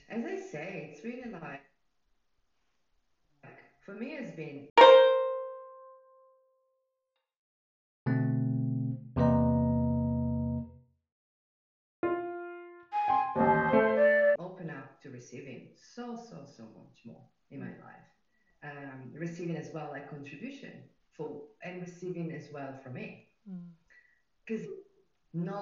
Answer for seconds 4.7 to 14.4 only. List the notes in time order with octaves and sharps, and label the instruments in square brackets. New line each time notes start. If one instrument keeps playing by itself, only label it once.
[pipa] A#4 C5
[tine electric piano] B2 D3 A3 C4
E2 C3 A#3 B4 D#5 A#5
[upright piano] F4
[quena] G#5
[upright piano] G5 C6
[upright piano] A1 D#2 [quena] C5
[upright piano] A3
[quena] D5